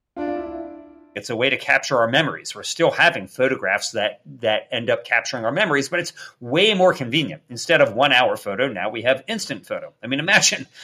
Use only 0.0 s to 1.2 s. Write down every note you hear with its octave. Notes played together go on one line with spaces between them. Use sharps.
D4 F4
F4
E4
E4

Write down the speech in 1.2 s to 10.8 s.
It's a way to capture our memories. We're still having photographs that, that end up capturing our memories, but it's way more convenient. Instead of one hour photo, now we have instant photo. I mean, imagine,